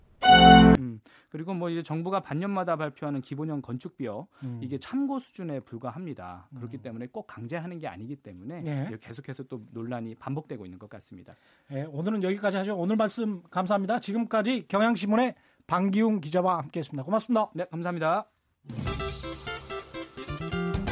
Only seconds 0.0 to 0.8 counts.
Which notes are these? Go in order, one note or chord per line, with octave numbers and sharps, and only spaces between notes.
C2 C3 F3 A3 C4 F#5